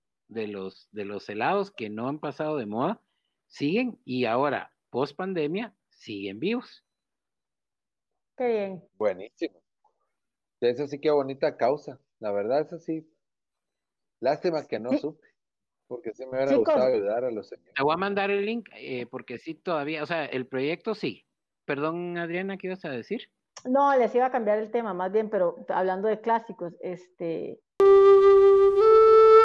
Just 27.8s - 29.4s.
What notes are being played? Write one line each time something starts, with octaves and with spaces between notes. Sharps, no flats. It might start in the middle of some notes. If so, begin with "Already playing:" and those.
Already playing: G4
G4
A4